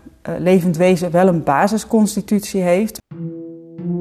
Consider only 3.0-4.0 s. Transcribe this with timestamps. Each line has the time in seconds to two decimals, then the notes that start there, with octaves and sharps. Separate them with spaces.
3.11 E3
3.78 F3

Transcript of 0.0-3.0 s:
levend wezen wel een basisconstitutie heeft.